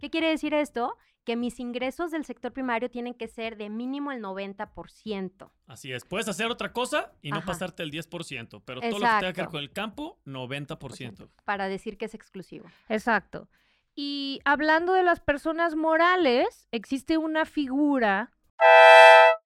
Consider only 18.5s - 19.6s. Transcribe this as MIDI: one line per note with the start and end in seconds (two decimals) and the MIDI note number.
18.61 19.29 71
18.61 19.29 76
18.61 19.29 79
18.61 19.29 81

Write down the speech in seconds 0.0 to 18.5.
¿Qué quiere decir esto? Que mis ingresos del sector primario tienen que ser de mínimo el 90%. Así es. Puedes hacer otra cosa y no Ajá. pasarte el 10%, pero todo lo que tenga que ver con el campo, 90%. Para decir que es exclusivo. Exacto. Y hablando de las personas morales, existe una figura